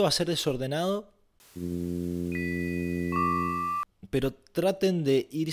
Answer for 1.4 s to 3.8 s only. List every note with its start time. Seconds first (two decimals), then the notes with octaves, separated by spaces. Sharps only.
1.57 F2
2.32 B6 D#7
3.12 C#6 D6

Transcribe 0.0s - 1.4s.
va a ser desordenado,